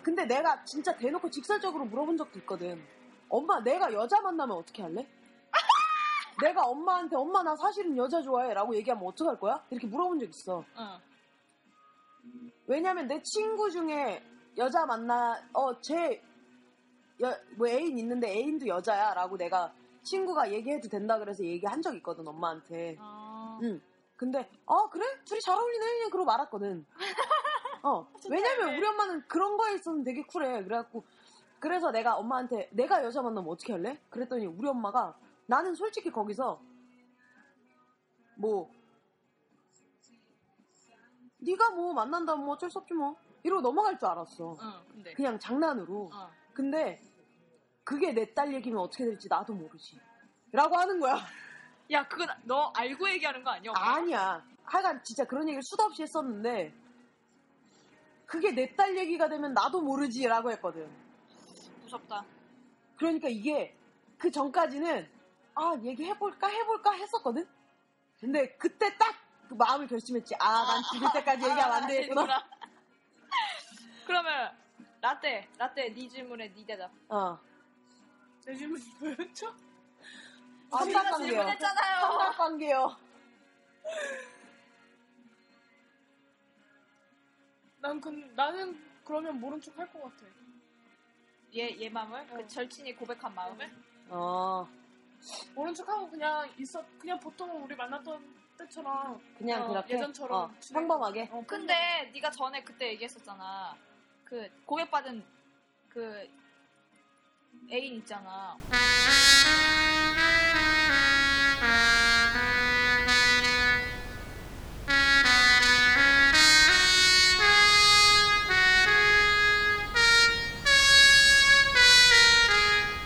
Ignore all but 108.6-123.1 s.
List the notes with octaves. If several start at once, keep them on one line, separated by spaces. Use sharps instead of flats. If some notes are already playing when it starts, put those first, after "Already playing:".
B3
C#4
D#4
E4
D#4
C#4
A#3
B3
B3
B3
C#4
B3
B3
C#4
D#4
F#4
G#4
F#4
G#4
A#4
C#5
B4
A#4
G#4